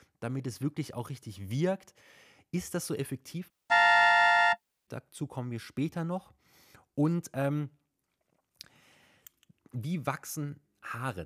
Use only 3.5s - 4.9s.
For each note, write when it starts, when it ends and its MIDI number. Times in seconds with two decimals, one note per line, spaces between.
3.71 4.52 77
3.71 4.52 81
3.71 4.52 82